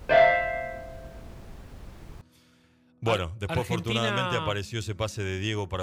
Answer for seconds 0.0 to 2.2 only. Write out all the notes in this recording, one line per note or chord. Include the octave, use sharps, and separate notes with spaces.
C5 D5 E5 F5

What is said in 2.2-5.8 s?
Bueno, después Argentina- afortunadamente apareció ese pase de Diego para